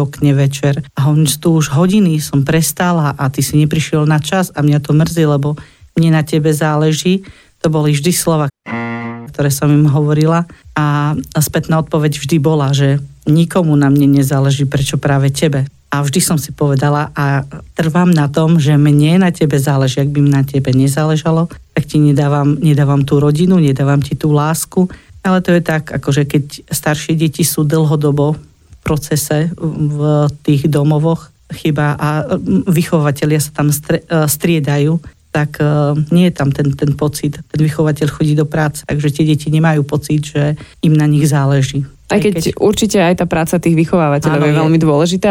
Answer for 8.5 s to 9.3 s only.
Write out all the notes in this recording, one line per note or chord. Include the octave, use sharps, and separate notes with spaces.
A#2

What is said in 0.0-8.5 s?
okne večer. A on tu už hodiny som prestala a ty si neprišiel na čas a mňa to mrzí, lebo mne na tebe záleží. To boli vždy slova,